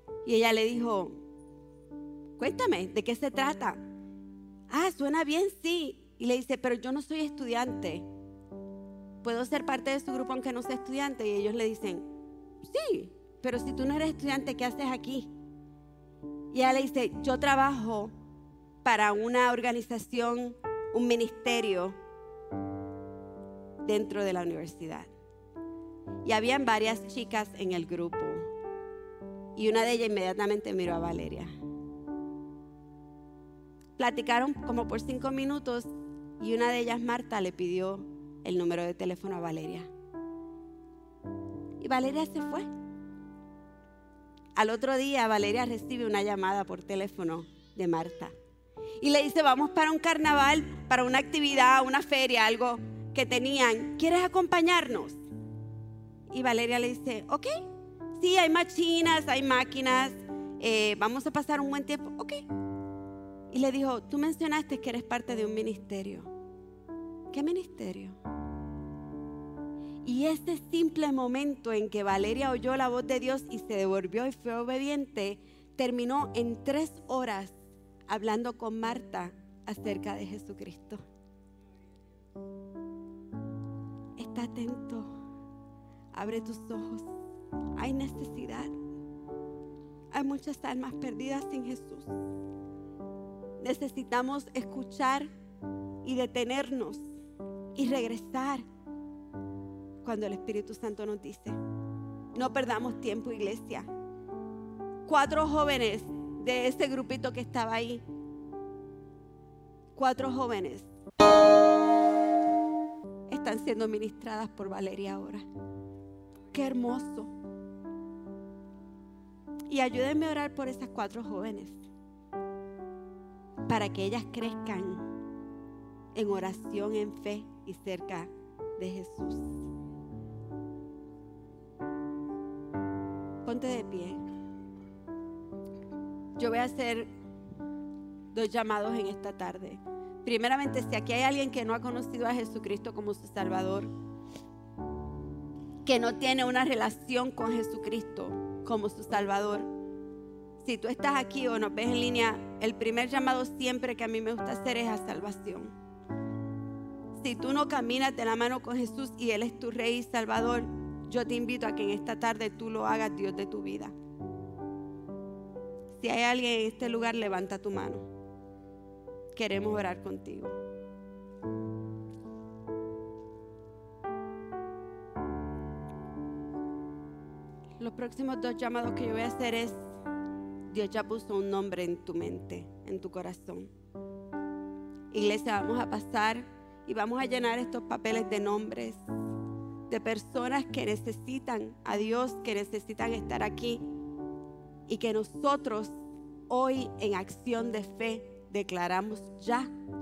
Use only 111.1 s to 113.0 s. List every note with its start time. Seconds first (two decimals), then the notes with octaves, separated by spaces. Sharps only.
111.20 G#3 D#4 D#5 F5